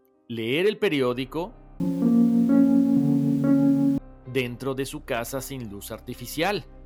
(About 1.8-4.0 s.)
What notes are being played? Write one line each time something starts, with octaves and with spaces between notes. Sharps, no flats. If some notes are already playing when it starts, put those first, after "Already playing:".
Already playing: F3 C#4
A#3
C#4
D3
C#4